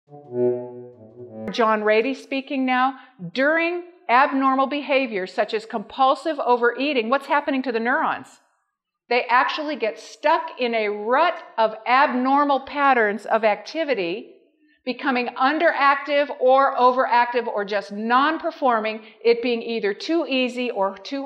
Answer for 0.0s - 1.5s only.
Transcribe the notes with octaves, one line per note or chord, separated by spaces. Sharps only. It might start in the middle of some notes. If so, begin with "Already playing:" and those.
D3
B2
A2
B2
A2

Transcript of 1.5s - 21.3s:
John Ratey speaking now. During abnormal behavior, such as compulsive overeating, what's happening to the neurons? They actually get stuck in a rut of abnormal patterns of activity becoming underactive or overactive or just non performing, it being either too easy or too